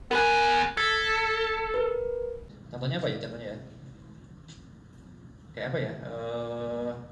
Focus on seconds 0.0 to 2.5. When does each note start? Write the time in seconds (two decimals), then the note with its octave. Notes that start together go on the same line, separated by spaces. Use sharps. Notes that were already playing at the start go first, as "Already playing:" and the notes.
0.11 B3 A#4 G#5 B5 F#6
0.77 A4 G#6 B6
1.74 A#4 B4